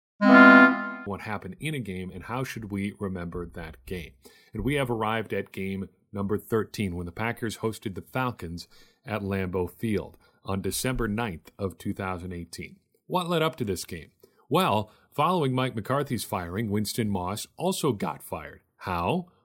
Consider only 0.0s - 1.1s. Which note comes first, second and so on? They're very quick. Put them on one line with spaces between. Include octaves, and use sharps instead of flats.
G#3 C4 B3 E3 F4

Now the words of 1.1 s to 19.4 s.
What happened in a game? And how should we remember that game? And we have arrived at game number 13 when the Packers hosted the Falcons at Lambeau Field on December 9th of 2018. What led up to this game? Well, following Mike McCarthy's firing, Winston Moss also got fired. How?